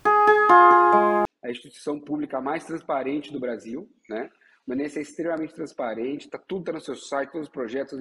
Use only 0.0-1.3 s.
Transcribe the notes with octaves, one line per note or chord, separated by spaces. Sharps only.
G#4
G#4
F4
G#4
G#3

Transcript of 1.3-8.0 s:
a instituição pública mais transparente do Brasil. Né? O BNDES é extremamente transparente, tá, tudo está no seu site, todos os projetos, as